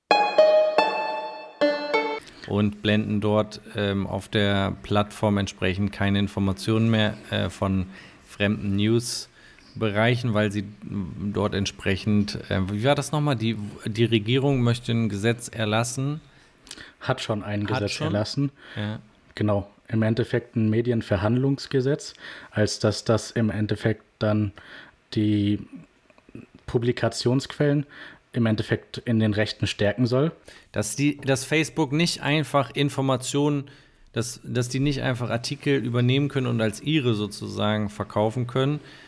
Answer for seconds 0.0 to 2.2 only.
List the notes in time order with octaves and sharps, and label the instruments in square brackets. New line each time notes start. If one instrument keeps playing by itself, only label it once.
[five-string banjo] G#5
D#5
A5
D4
A4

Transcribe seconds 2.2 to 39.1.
Und blenden dort ähm, auf der Plattform entsprechend keine Informationen mehr äh, von fremden News Bereichen, weil sie dort entsprechend, äh, wie war das nochmal? Die, die Regierung möchte ein Gesetz erlassen. Hat schon ein Hat Gesetz schon? erlassen. Ja. Genau. Im Endeffekt ein Medienverhandlungsgesetz, als dass das im Endeffekt dann die Publikationsquellen im Endeffekt in den Rechten stärken soll. Dass, die, dass Facebook nicht einfach Informationen, dass, dass die nicht einfach Artikel übernehmen können und als ihre sozusagen verkaufen können,